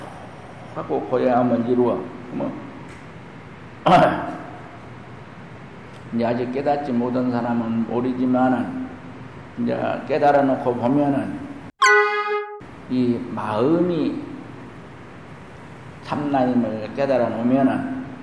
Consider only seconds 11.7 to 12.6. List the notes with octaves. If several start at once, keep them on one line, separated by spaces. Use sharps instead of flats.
G#4 C6 F#6 B6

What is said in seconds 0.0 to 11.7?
하고 고야함을 이루어 뭐. 이제 아직 깨닫지 못한 사람은 모르지만은 이제 깨달아 놓고 보면은